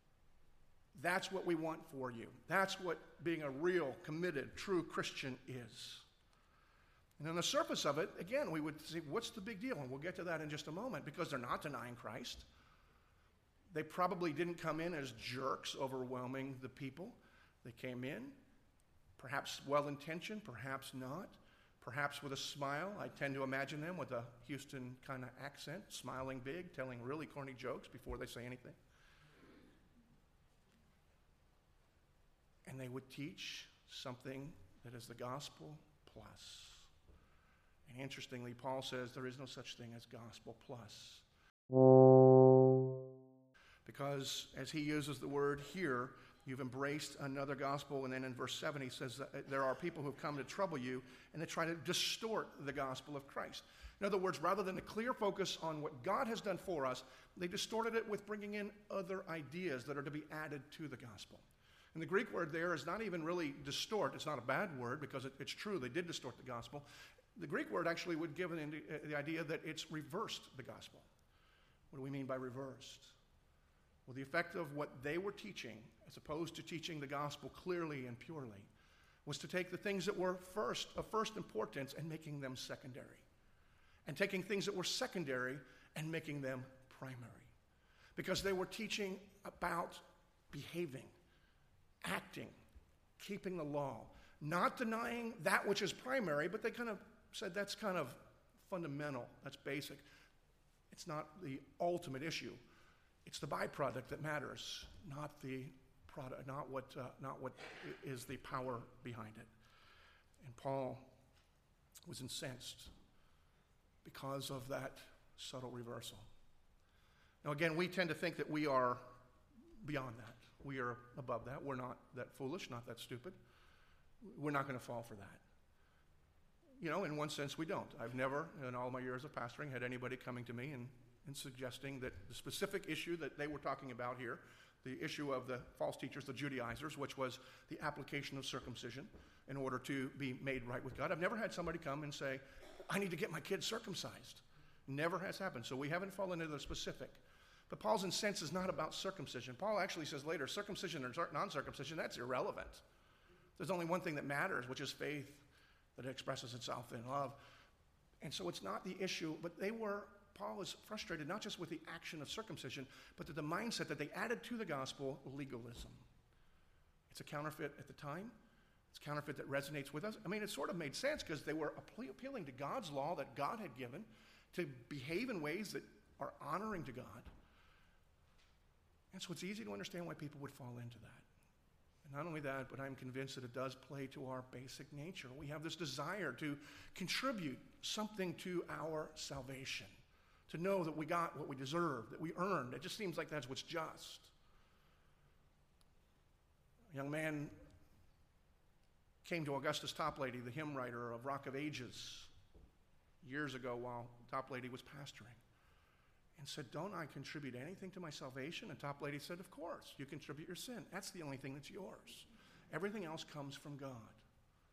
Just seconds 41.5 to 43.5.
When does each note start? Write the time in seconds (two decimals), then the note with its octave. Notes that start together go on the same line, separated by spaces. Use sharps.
41.72 C3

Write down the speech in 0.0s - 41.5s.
that's what we want for you. That's what being a real, committed, true Christian is. And on the surface of it, again, we would say, what's the big deal? And we'll get to that in just a moment because they're not denying Christ. They probably didn't come in as jerks overwhelming the people. They came in, perhaps well intentioned, perhaps not, perhaps with a smile. I tend to imagine them with a Houston kind of accent, smiling big, telling really corny jokes before they say anything. And they would teach something that is the gospel plus. And interestingly, Paul says there is no such thing as gospel plus.